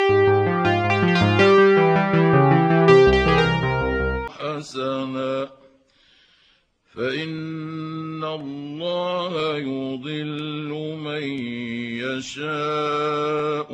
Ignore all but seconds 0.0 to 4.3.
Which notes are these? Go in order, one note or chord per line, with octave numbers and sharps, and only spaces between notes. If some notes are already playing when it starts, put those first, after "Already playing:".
Already playing: G4
G#2
G#2
F3
G#2 F4
G#2
G4
F3
G4
F4
G#2
G3 G4
G3
E3
G3
E3
C#3
E3
E3
C3 G4
C2
G4
E3 G#4
A#4
C2
C3
C2
C2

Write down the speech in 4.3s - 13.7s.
حسنا. فإن الله يضل من يشاء